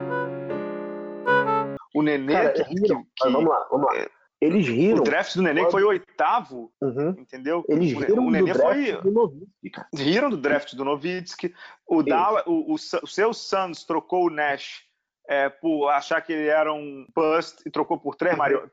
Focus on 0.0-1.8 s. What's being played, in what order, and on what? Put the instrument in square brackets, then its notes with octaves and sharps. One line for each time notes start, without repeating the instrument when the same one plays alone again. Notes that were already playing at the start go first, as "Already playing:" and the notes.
Already playing: [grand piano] C#3 F#3 C#4 F4
[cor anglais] B4
[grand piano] F3 G#3 D4
[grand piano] C#3 G#3 C#4 [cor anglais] B4
[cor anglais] A4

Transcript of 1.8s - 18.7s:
O Nenê. Cara, que, que, que, vamos lá, vamos lá. É, eles riram. O draft do Nenê foi oitavo, uhum. entendeu? Eles riram o, Nenê do draft foi, do Novitsky. Riram do draft do Novitsky. O, Dalla, o, o, o seu Suns trocou o Nash é, por achar que ele era um bust e trocou por três mariolas.